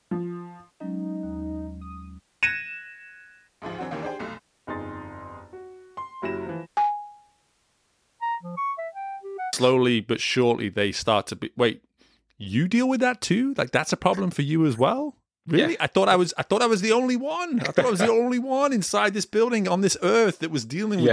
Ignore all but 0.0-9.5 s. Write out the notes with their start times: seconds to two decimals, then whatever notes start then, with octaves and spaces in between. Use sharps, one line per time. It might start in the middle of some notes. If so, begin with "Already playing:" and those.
0.11 F3
0.80 F#3 G#3 C#4 D#4
1.23 D#2
1.81 D#6
2.43 F#6 G#6 A#6 C#7 D#7 E7
3.62 A1 D2 G#2 F3
3.78 E3 F#3 C4 D4 F#4
3.91 D#2 D#3 E3 A#3 C#4
4.03 D4 G4 G#4 C5 G5
4.19 F1 B1 A3
4.67 G1 F2 D#4 G#4 C6 A6
5.53 F#4
5.97 C6
6.22 F#1 F#3 E4 G4 A#6 E7
6.46 E3 F3
6.77 G#5
8.22 A#5
8.43 F3
8.57 C#6
8.78 E5
8.94 G5
9.23 G4
9.38 F#5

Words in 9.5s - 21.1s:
slowly but surely they start to be wait you deal with that too like that's a problem for you as well really yeah. i thought i was i thought i was the only one i thought i was the only one inside this building on this earth that was dealing with yeah.